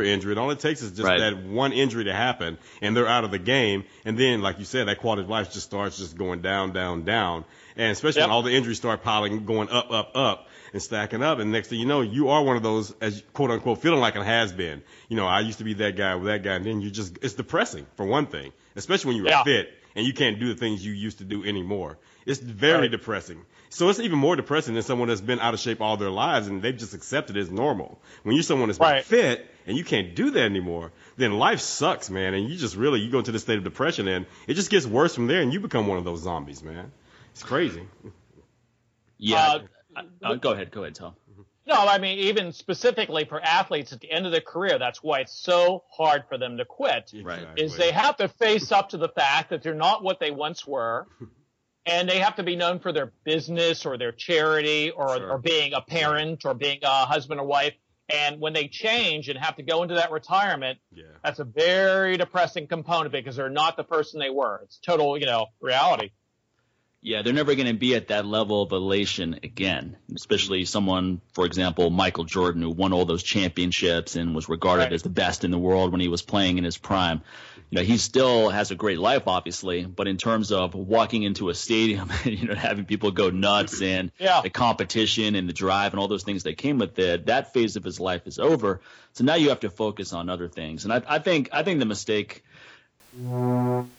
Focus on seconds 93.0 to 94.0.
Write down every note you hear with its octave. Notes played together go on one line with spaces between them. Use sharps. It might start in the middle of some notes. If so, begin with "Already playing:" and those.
B2